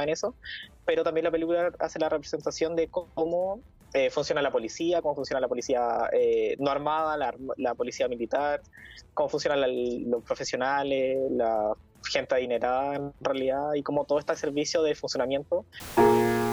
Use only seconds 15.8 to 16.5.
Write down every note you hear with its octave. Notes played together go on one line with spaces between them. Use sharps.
A#2 G#4 F5 A#5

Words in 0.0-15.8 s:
en eso, pero también la película hace la representación de cómo eh, funciona la policía, cómo funciona la policía eh, no armada, la, policía militar, cómo funcionan los profesionales, la gente adinerada en realidad y como todo está al servicio de funcionamiento